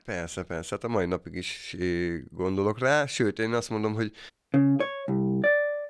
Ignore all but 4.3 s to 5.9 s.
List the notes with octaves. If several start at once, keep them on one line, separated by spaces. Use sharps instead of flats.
C#3
C#5
C2
D5